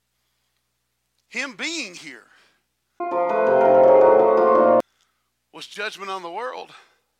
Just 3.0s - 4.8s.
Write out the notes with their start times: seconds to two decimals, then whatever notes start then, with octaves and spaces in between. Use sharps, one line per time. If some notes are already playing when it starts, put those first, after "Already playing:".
Already playing: F4
3.11 F3 A#4
3.29 A3 B4
3.47 C3 C5
3.61 D#3 A#4
3.74 A4
3.83 F#3 G#4
4.01 A2 F#4
4.19 F3 F#4
4.37 A#3 F4
4.55 A#2 D#4